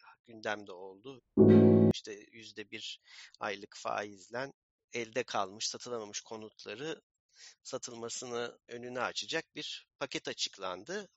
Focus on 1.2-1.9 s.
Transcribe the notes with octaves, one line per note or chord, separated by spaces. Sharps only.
G#2 E3 A3 C#4 F#4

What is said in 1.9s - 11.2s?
İşte yüzde bir aylık faizlen elde kalmış, satılamamış konutları satılmasını önünü açacak bir paket açıklandı.